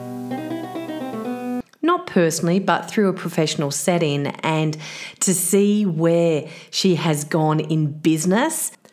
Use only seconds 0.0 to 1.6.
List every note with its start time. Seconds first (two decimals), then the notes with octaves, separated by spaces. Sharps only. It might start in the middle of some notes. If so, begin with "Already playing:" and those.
Already playing: B2 G3
0.31 C4
0.37 D#4
0.50 E4
0.63 F#4
0.75 E4
0.88 D#4
1.00 C4
1.13 A3
1.25 B3